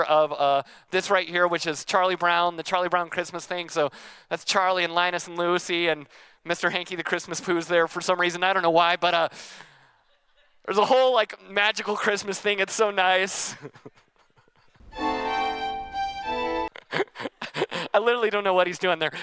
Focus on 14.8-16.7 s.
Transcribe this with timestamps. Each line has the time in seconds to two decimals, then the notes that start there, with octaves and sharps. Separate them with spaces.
14.96 A3 C4 D#4 F#4 A4 A5
15.29 G5
15.93 G5
16.25 B3 E4 A4 A5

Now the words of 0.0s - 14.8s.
of uh, this right here, which is Charlie Brown, the Charlie Brown Christmas thing. So that's Charlie and Linus and Lucy and Mr. Hankey the Christmas Poo's there for some reason. I don't know why, but uh, there's a whole like magical Christmas thing. It's so nice.